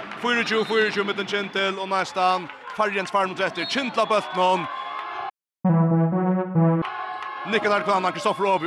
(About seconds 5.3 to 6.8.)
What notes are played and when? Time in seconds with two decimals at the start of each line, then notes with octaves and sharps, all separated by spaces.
5.64 F#3
5.69 E3
5.91 E3
6.12 F#3
6.55 E3